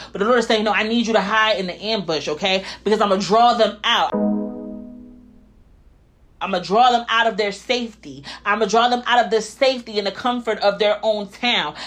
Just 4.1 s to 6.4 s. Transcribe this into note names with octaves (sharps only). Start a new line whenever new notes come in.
G#3 B3 D#4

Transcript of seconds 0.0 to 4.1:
But the Lord is saying, No, I need you to hide in the ambush, okay? Because I'm gonna draw them out.